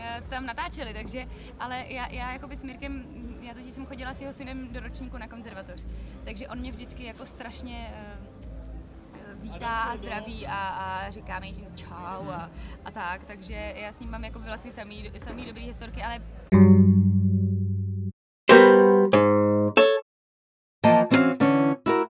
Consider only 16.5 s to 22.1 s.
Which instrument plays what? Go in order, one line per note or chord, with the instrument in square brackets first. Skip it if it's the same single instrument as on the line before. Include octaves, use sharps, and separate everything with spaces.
[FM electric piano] G2 F#3 G3
[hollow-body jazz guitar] G3 B3 F#4 A#4 C5
G#2
A4 C#5
[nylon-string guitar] E3 F3 A#3 D#5 G5 A5
E3 C4 C#4 E4 F#4 F5
D3 E3 C#4
E4 F#4 A#4